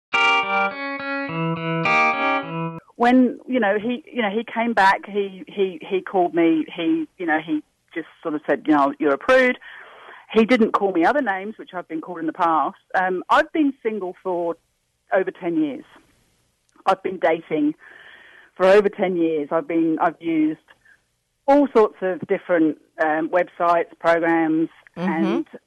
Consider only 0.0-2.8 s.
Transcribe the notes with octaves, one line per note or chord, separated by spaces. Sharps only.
C#4 G4 A#4
G3
C#4
C#4
E3
E3
A#3 D#4 G4
C#4
E3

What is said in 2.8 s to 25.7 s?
when you know he you know he came back, he he he called me. He you know he just sort of said, you know, you're a prude. He didn't call me other names, which I've been called in the past. Um, I've been single for over 10 years. I've been dating for over 10 years. I've been, I've used all sorts of different um, websites, programs, and